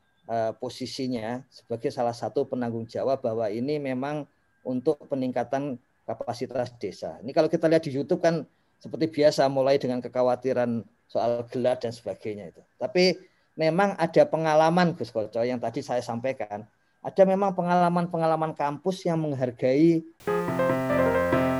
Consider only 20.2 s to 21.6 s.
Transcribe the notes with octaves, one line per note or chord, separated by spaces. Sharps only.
F3 G#4
C3
C5
C3
F2 D5
C5
A#4
F2 C5
C3